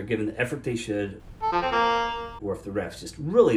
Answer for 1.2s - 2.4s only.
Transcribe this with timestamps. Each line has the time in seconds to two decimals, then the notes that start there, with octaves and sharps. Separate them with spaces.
1.42 A4
1.52 F3
1.62 C4
1.72 A#3